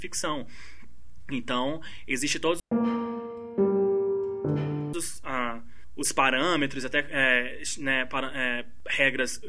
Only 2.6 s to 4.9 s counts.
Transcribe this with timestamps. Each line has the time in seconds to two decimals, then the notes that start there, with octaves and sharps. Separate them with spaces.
2.71 A#3
3.58 G3
4.45 D3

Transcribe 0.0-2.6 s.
ficção. Então, existe todos